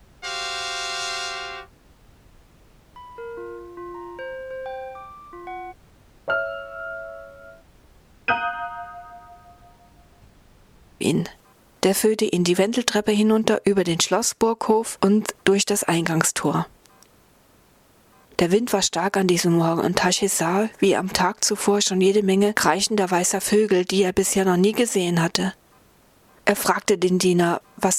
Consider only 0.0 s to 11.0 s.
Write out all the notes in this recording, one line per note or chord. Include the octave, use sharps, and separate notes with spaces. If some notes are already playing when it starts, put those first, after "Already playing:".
F#4 G4 C5 F5
B5
A#4
F4
F4
A#5
C5
C5
G5
D6
F4
F#5
C#5 E5 E6 F6
F5 A#5 D#6 F#6 G6 D#7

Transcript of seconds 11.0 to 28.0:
ihn. Der führte ihn die Wendeltreppe hinunter über den Schlossburghof und durch das Eingangstor. Der Wind war stark an diesem Morgen und Tashi sah, wie am Tag zuvor, schon jede Menge kreischender weißer Vögel, die er bisher noch nie gesehen hatte. Er fragte den Diener, was